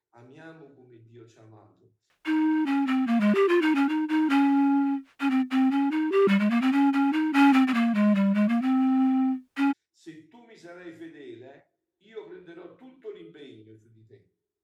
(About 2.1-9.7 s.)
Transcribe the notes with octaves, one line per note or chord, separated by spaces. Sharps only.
D#4
C#4
C4
A#3
G#3
G4
F4
D#4
C#4
D#4
D#4
C#4
C#4
C4
C4
C#4
D#4
G4
G3
G#3
A#3
C4
C#4
C#4
D#4
C#4
C4
C4
A#3
G#3
G3
G#3
A#3
C4
C#4